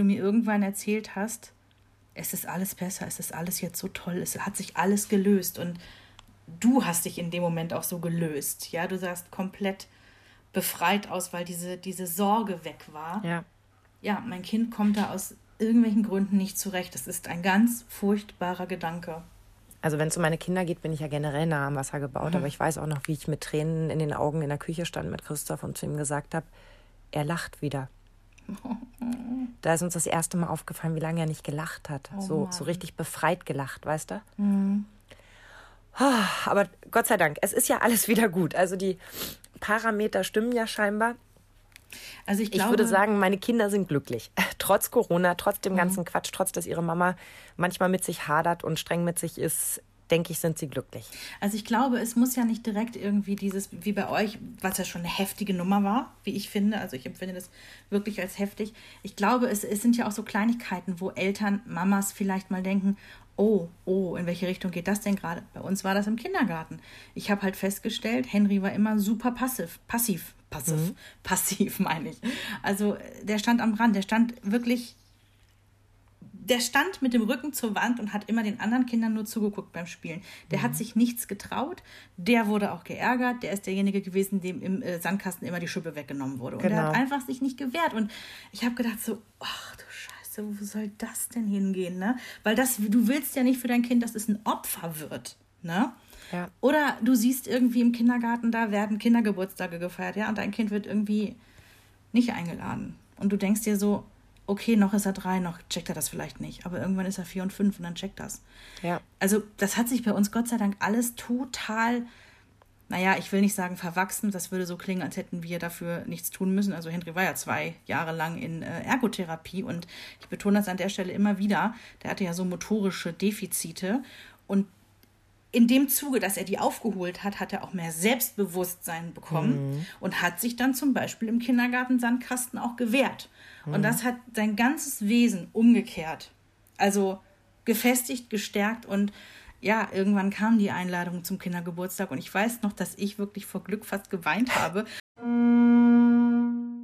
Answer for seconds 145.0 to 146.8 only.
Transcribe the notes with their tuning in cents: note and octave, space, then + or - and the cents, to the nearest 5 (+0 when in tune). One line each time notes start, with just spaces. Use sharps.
A#3 +35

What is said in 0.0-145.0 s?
du mir irgendwann erzählt hast, es ist alles besser, es ist alles jetzt so toll, es hat sich alles gelöst und du hast dich in dem Moment auch so gelöst. Ja, du sahst komplett befreit aus, weil diese, diese Sorge weg war. Ja. Ja, mein Kind kommt da aus irgendwelchen Gründen nicht zurecht. Das ist ein ganz furchtbarer Gedanke. Also wenn es um meine Kinder geht, bin ich ja generell nah am Wasser gebaut. Mhm. Aber ich weiß auch noch, wie ich mit Tränen in den Augen in der Küche stand mit Christoph und zu ihm gesagt habe, er lacht wieder. Da ist uns das erste Mal aufgefallen, wie lange er nicht gelacht hat. Oh so, so richtig befreit gelacht, weißt du? Mhm. Aber Gott sei Dank, es ist ja alles wieder gut. Also die Parameter stimmen ja scheinbar. Also ich, glaube, ich würde sagen, meine Kinder sind glücklich. Trotz Corona, trotz dem mhm. ganzen Quatsch, trotz dass ihre Mama manchmal mit sich hadert und streng mit sich ist, denke ich, sind sie glücklich. Also ich glaube, es muss ja nicht direkt irgendwie dieses, wie bei euch, was ja schon eine heftige Nummer war, wie ich finde. Also ich empfinde das wirklich als heftig. Ich glaube, es, es sind ja auch so Kleinigkeiten, wo Eltern, Mamas vielleicht mal denken, oh, oh, in welche Richtung geht das denn gerade? Bei uns war das im Kindergarten. Ich habe halt festgestellt, Henry war immer super passiv, passiv, passiv, mhm. passiv meine ich. Also der stand am Rand, der stand wirklich der stand mit dem Rücken zur Wand und hat immer den anderen Kindern nur zugeguckt beim Spielen. Der mhm. hat sich nichts getraut. Der wurde auch geärgert. Der ist derjenige gewesen, dem im äh, Sandkasten immer die Schippe weggenommen wurde. Und genau. der hat einfach sich nicht gewehrt. Und ich habe gedacht so, ach du Scheiße, wo soll das denn hingehen, ne? Weil das, du willst ja nicht für dein Kind, dass es ein Opfer wird, ne? Ja. Oder du siehst irgendwie im Kindergarten, da werden Kindergeburtstage gefeiert, ja, und dein Kind wird irgendwie nicht eingeladen. Und du denkst dir so, okay, noch ist er drei, noch checkt er das vielleicht nicht. Aber irgendwann ist er vier und fünf und dann checkt das. Ja. Also, das hat sich bei uns Gott sei Dank alles total, naja, ich will nicht sagen verwachsen, das würde so klingen, als hätten wir dafür nichts tun müssen. Also, Henry war ja zwei Jahre lang in äh, Ergotherapie und ich betone das an der Stelle immer wieder. Der hatte ja so motorische Defizite und in dem Zuge, dass er die aufgeholt hat, hat er auch mehr Selbstbewusstsein bekommen mhm. und hat sich dann zum Beispiel im Kindergarten Sandkasten auch gewehrt. Mhm. Und das hat sein ganzes Wesen umgekehrt. Also gefestigt, gestärkt und ja, irgendwann kam die Einladung zum Kindergeburtstag und ich weiß noch, dass ich wirklich vor Glück fast geweint habe,